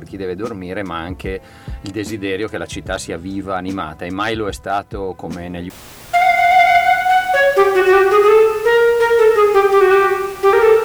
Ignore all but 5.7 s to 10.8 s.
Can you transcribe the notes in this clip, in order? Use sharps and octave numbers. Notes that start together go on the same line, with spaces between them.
F5
F#5
F5
F#5
F5
F#5
F5
F#5
F5
F#5
F#5
C#5
G4
F#4
F#4
G4
G#4
G#4
A4
A#4
A#4
A4
G#4
G4
G4
F#4
G4
G4
A#4
A4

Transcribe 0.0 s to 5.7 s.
chi deve dormire, ma anche il desiderio che la città sia viva, animata e mai lo è stato come negli